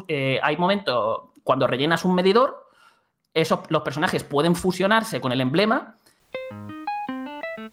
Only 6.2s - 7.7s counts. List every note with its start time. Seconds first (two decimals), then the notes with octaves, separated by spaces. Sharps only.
6.35 C5
6.51 G#2
6.69 D#4
6.87 G#5
7.09 C4
7.26 D4
7.43 E5
7.57 A3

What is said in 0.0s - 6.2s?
eh, hay momentos cuando rellenas un medidor, esos, los personajes pueden fusionarse con el emblema